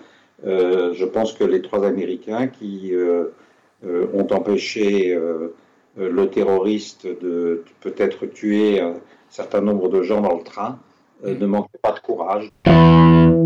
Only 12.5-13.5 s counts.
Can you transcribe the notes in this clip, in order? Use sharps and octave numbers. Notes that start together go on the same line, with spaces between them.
E2 E3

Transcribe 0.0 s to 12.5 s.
Je pense que les trois Américains qui ont empêché le terroriste de peut-être tuer un certain nombre de gens dans le train, euh, ne manquait pas de courage.